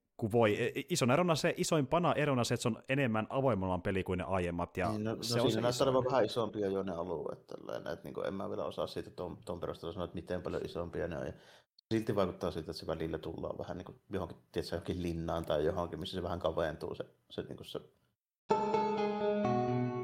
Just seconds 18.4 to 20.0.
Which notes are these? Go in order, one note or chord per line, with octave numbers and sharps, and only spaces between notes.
G#3 A4
G#3 A4
G#3 G#4
G#3
B2 F#4
B2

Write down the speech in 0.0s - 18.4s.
kuin voi. E, ison erona se, isoimpana erona se, että se on enemmän avoimemman peli kuin ne aiemmat. Ja niin, no, no se no, on siinä näyttää olevan vähän isompia jo ne alueet. Tällainen, että niin kuin, en mä vielä osaa siitä ton, ton perusteella sanoa, että miten paljon isompia ne on. Ja silti vaikuttaa siltä, että se välillä tullaan vähän niin kuin johonkin, tiedätkö, johonkin linnaan tai johonkin, missä se vähän kaventuu se, se, niin kuin se